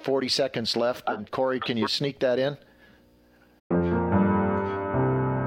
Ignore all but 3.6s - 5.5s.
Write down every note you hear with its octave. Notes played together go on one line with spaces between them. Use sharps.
F2 F3
A#2 A#3
G2 G3
C2 C3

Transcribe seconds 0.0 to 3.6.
40 seconds left. And Corey, can you sneak that in?